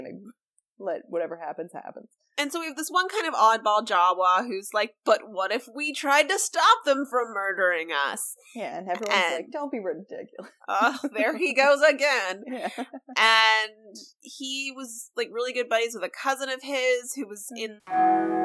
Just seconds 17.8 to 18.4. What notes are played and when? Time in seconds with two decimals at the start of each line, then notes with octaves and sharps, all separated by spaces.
17.87 F#3
17.90 E3
17.93 B2
17.96 G#3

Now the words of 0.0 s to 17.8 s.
gonna let whatever happens happens. And so we have this one kind of oddball Jawa who's like, "But what if we tried to stop them from murdering us?" Yeah, and everyone's And- like, "Don't be ridiculous." Oh, there he goes again. Yeah, and he was like really good buddies with a cousin of his who was in